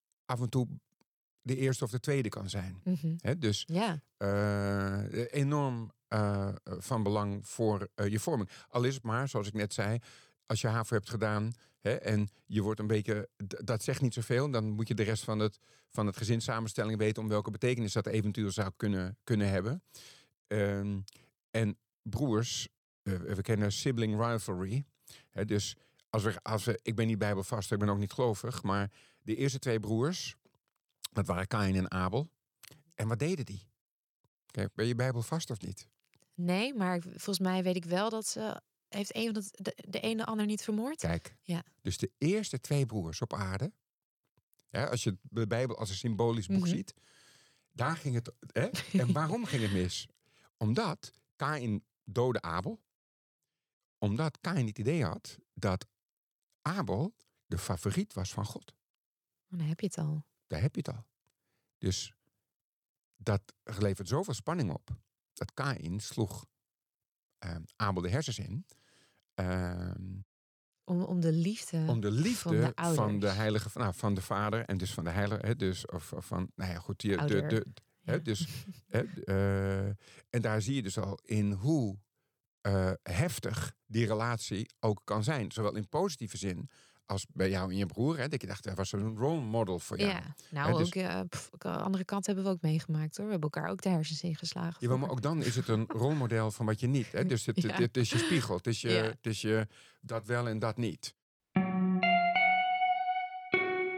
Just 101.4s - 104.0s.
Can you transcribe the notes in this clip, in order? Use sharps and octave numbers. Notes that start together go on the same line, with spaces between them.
F#3
F5
F#5
F#4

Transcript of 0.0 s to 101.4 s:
af en toe de eerste of de tweede kan zijn. Hè, dus Ja, eh, enorm eh, van belang voor eh, je vorming. Al is het maar, zoals ik net zei, als je HAVO hebt gedaan hè, en je wordt een beetje, dat zegt niet zoveel, dan moet je de rest van het, van het gezinssamenstelling weten om welke betekenis dat eventueel zou kunnen, kunnen hebben. Ehm, en broers, eh, we kennen sibling rivalry. Hè, dus als we, als we, ik ben niet bijbelvast, ik ben ook niet gelovig, maar de eerste twee broers, dat waren Kain en Abel. En wat deden die? Kijk, ben je bijbelvast of niet? nee, maar volgens mij weet ik wel dat ze... Heeft een van de, de, de ene ander niet vermoord? Kijk, Ja. dus de eerste twee broers op aarde, ja, als je de Bijbel als een symbolisch boek Mhm. ziet, daar ging het. Hè? En waarom ging het mis? Omdat Kain doodde Abel, omdat Kain het idee had dat Abel de favoriet was van God. Oh, dan heb je het al. Daar heb je het al. Dus dat levert zoveel spanning op. Dat Kain sloeg eh, Abel de hersens in. Ehm, Om, om de liefde, om de liefde van de, van de, heilige, nou, van de vader en dus van de heilige, hè, dus of, of van, nou ja, goed, je, de, Ouder. de, hè, Ja. dus, hè, eh, en daar zie je dus al in hoe eh, heftig die relatie ook kan zijn, zowel in positieve zin als bij jou en je broer. Hè, dat je dacht, hij was een role model voor jou. Ja, nou, dus- ook pff, de andere kant hebben we ook meegemaakt hoor. We hebben elkaar ook de hersens ingeslagen. Ja, maar ook dan is het een rolmodel van wat je niet. Hè? Dus het, het, Ja. het is je spiegel. Het is je, Ja. het is je dat wel en dat niet.